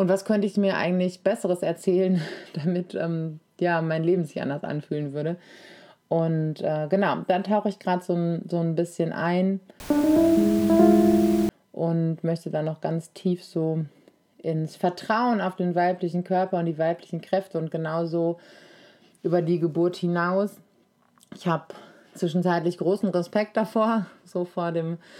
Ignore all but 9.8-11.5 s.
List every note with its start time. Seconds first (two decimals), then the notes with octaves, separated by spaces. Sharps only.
9.90 D4
10.04 D#4
10.16 G2 E4
10.37 G#3
10.58 G2
10.70 E4
10.79 G#3 F4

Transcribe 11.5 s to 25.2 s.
und möchte dann noch ganz tief so ins Vertrauen auf den weiblichen Körper und die weiblichen Kräfte und genauso über die Geburt hinaus. Ich habe zwischenzeitlich großen Respekt davor, so vor dem